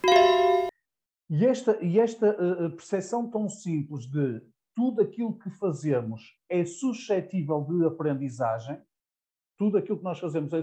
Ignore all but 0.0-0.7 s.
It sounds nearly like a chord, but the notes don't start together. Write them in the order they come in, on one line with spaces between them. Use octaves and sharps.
F#4 F5 G4 E5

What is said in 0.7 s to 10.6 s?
E esta, e esta uh, percepção tão simples de tudo aquilo que fazemos é suscetível de aprendizagem, tudo aquilo que nós fazemos é